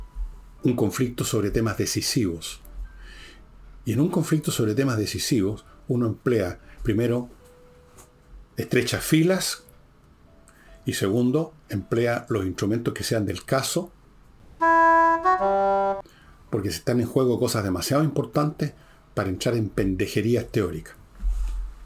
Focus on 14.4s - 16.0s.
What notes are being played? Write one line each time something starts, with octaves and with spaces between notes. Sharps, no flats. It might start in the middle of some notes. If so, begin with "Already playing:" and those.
E4
F#4
G3